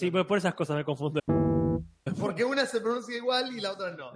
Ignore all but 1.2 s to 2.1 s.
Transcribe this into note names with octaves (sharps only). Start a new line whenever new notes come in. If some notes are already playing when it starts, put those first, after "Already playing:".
G1 D#2 E3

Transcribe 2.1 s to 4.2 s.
después. Porque una se pronuncia igual y la otra no.